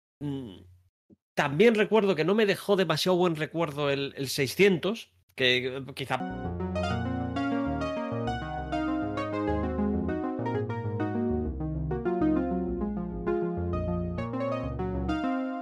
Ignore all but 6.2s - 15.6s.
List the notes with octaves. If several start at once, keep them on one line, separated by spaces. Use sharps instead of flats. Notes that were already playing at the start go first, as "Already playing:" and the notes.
Already playing: F#3 C4 F#5
A#1
F2
F#3
F2 D#5
F5
A#2 F#5
C4
A#2
C#4 F5
A#3
D#2
C#4 D#5
A#3
A#2
C2 F#5
D#3
C2
D#4 F5
C4
G#2
D#4 C#5
G#3 C5
D#2 G#4
C4 F#4
G#3
F2
D#4 F#4
C4
A#2
A#4
G#2 G#4
A#3 A#4
G#2
D#4 F#4
A#3
D#2
C2
D#3
C2
A#3 F#4
F#3 F4
C#2 D#4
C4 F4
F#3
A#1
G#3
F3
G#1
G#3 F4
F3
F2
A#1 D#5
F3
A#1
A#2 C#5
C4
C#5
A#2 D#5
C#2
F#3
C#2
D#4 F5
C4